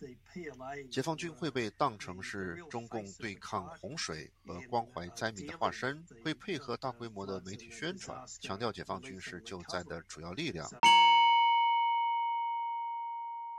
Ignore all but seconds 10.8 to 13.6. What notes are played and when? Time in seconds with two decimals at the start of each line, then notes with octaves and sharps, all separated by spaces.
10.83 A#5 C#7 F#7